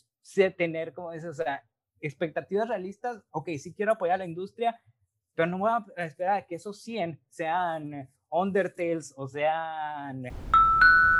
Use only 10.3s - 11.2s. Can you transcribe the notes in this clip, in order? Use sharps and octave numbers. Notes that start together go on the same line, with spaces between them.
E6
F#6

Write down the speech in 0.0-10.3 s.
sé tener, como dices, o sea, expectativas realistas, ok, sí quiero apoyar a la industria, pero no voy a esperar a que esos 100 sean Undertales o sean...